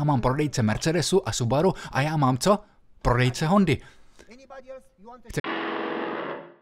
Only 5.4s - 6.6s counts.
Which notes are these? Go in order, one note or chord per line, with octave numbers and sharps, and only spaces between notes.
C#2 E3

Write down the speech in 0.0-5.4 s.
mám prodejce Mercedesu a Subaru a já mám co? Prodejce Hondy. Chce